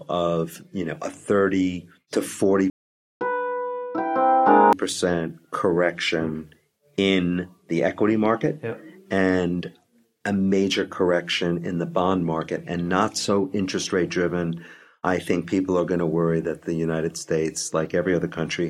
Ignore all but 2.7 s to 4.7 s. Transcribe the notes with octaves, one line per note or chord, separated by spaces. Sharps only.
B4
E4 G5
C4
G#3 A#3 D4 A#4